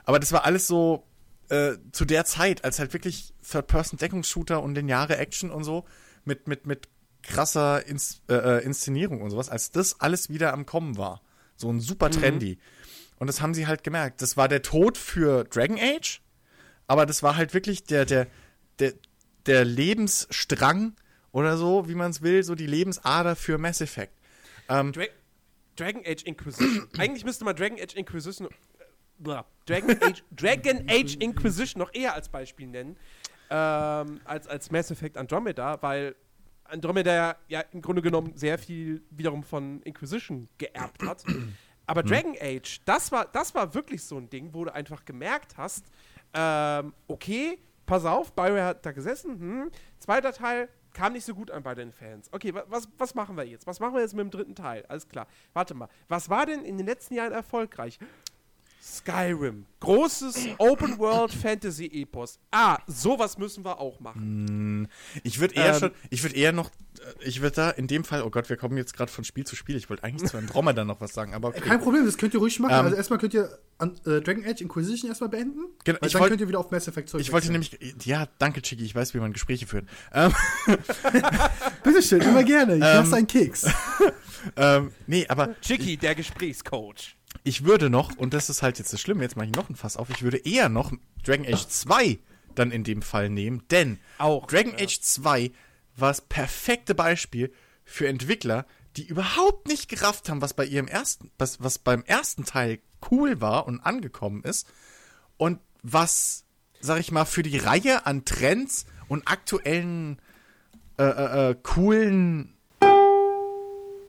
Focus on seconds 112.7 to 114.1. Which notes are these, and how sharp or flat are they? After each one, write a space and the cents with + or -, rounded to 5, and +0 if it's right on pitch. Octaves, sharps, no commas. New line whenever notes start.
G4 +30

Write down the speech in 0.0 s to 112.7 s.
Aber das war alles so äh, zu der Zeit, als halt wirklich Third-Person-Deckungsshooter und lineare Action und so mit mit mit krasser Ins äh, äh, Inszenierung und sowas, als das alles wieder am Kommen war. So ein super trendy. Und das haben sie halt gemerkt. Das war der Tod für Dragon Age, aber das war halt wirklich der der der der Lebensstrang oder so, wie man es will, so die Lebensader für Mass Effect. Ähm, Dra Dragon Age Inquisition. Eigentlich müsste man Dragon Age Inquisition. Äh. Dragon, Age, Dragon Age Inquisition noch eher als Beispiel nennen. Ähm, als, als Mass Effect Andromeda, weil Andromeda ja, ja im Grunde genommen sehr viel wiederum von Inquisition geerbt hat. Aber Dragon Age, das war, das war wirklich so ein Ding, wo du einfach gemerkt hast, ähm, okay, pass auf, BioWare hat da gesessen, hm, zweiter Teil kam nicht so gut an bei den Fans. Okay, wa was, was machen wir jetzt? Was machen wir jetzt mit dem dritten Teil? Alles klar. Warte mal, was war denn in den letzten Jahren erfolgreich? Skyrim. Großes Open-World-Fantasy-Epos. Ah, sowas müssen wir auch machen. Ich würde eher Ähm, schon, ich würde eher noch, äh, ich würde da in dem Fall, oh Gott, wir kommen jetzt gerade von Spiel zu Spiel. Ich wollte eigentlich zu Andromeda noch was sagen, aber okay. Kein Problem, das könnt ihr ruhig machen. Ähm, also erstmal könnt ihr an, äh, Dragon Age Inquisition erstmal beenden. Genau, weil ich dann wollt- könnt ihr wieder auf Mass Effect zurück. Ich wollte nämlich, ja, danke Chicky, ich weiß, wie man Gespräche führt. Ähm, Bitteschön, immer gerne. Ich lasse einen Keks. ähm, nee, aber Chicky, der Gesprächscoach. Ich würde noch, und das ist halt jetzt das Schlimme, jetzt mache ich noch ein Fass auf, ich würde eher noch Dragon Age 2 dann in dem Fall nehmen, denn Auch, Dragon ja. Age 2 war das perfekte Beispiel für Entwickler, die überhaupt nicht gerafft haben, was bei ihrem ersten, was, was beim ersten Teil cool war und angekommen ist und was, sag ich mal, für die Reihe an Trends und aktuellen äh, äh, äh, coolen